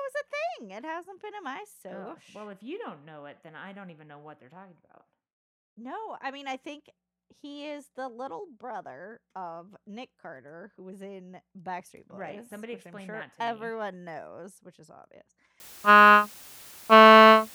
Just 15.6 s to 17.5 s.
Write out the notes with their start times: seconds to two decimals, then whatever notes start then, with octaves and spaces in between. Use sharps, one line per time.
15.87 G#3
16.91 A3